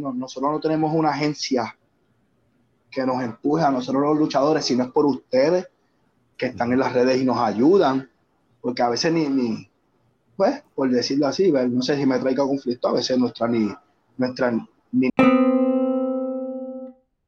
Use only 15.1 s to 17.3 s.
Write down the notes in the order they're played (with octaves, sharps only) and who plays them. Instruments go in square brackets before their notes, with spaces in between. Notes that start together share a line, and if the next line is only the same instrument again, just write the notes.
[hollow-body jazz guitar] B3 C4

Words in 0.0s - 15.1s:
nosotros no tenemos una agencia que nos empuje a nosotros los luchadores, sino es por ustedes que están en las redes y nos ayudan, porque a veces ni, ni pues, por decirlo así, no sé si me traiga conflicto, a veces nuestra ni nuestra ni